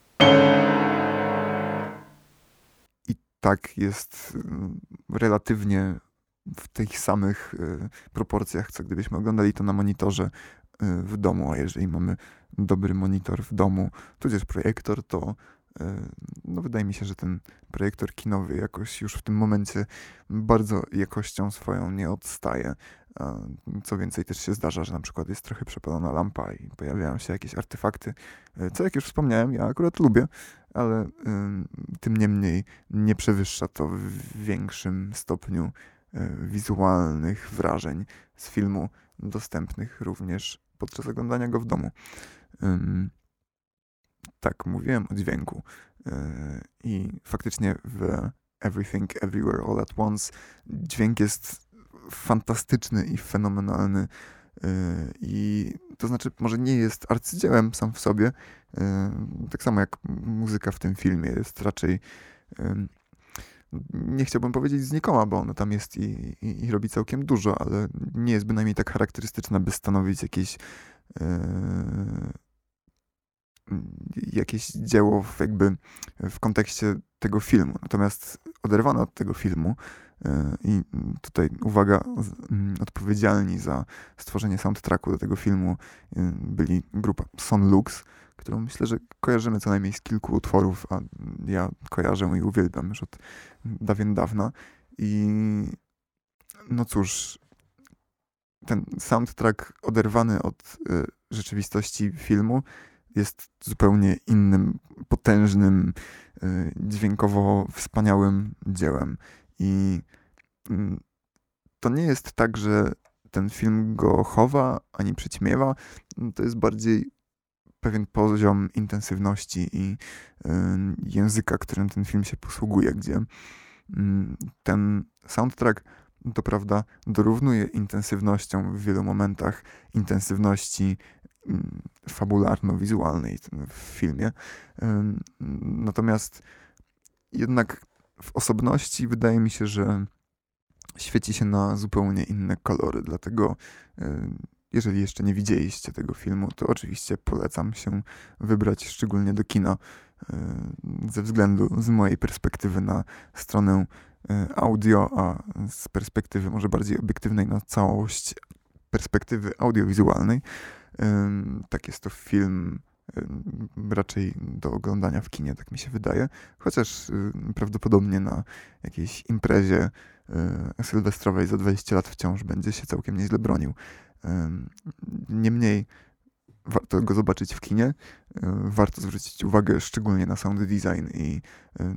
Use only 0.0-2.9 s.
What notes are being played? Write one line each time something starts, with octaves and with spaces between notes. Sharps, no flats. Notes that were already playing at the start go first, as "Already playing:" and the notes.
G#1 G#2 D3 C#4 C#7 G7